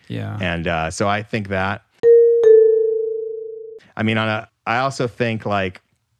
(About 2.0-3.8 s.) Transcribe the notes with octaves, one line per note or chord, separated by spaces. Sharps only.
A#4
A4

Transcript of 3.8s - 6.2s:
I mean, on a, I also think like